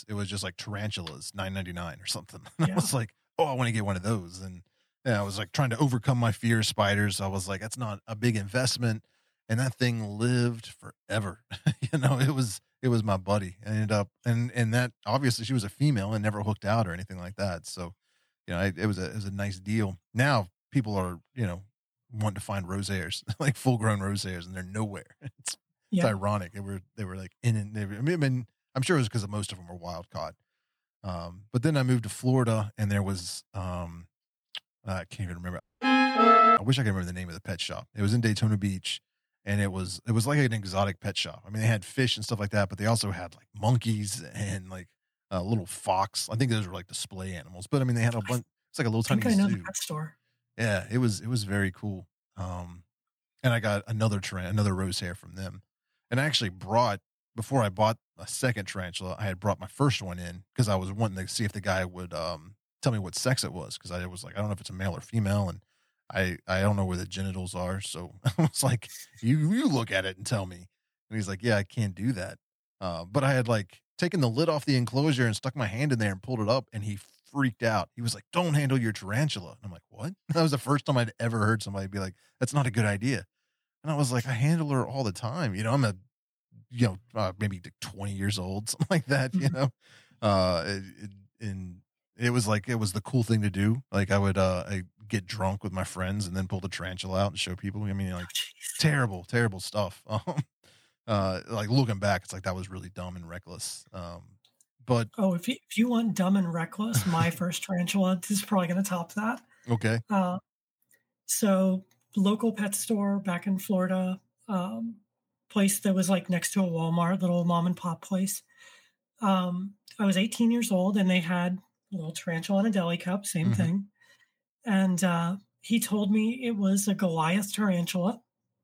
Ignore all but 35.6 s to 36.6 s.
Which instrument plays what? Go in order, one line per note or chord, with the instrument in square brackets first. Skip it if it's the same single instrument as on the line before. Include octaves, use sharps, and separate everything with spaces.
[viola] C4 G#5
[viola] A#3 A4 [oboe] E5